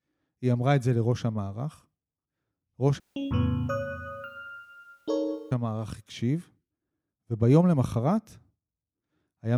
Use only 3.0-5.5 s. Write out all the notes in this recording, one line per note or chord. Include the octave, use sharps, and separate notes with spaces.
C#4
F2 A2 C#3 B3
C#5 D#6 F#6
F6
D#4 A4 A#4 C#5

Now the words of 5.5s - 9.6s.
המערך הקשיב, וביום למחרת היה